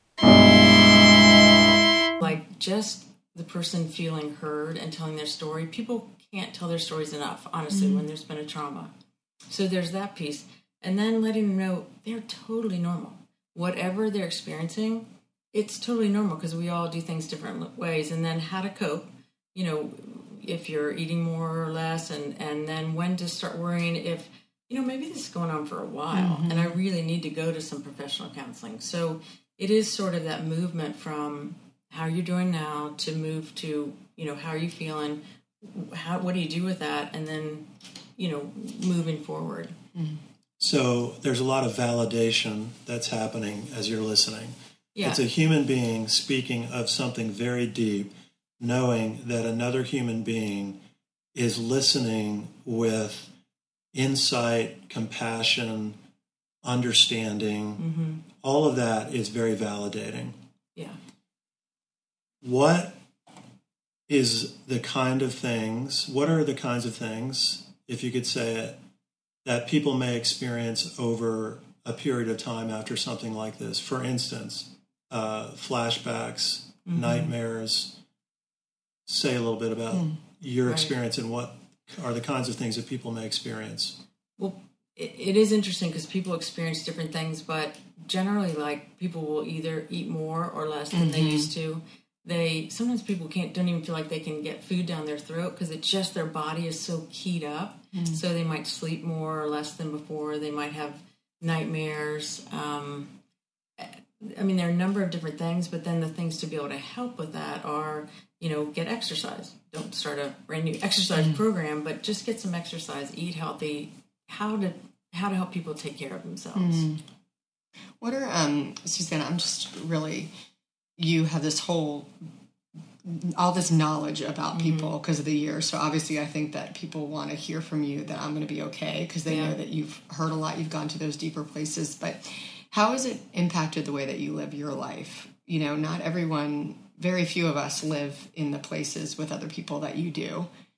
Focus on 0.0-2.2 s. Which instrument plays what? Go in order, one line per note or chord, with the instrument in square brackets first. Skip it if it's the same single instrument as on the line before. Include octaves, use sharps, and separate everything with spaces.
[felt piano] B1 G2 [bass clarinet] G#3 [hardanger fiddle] E4 C6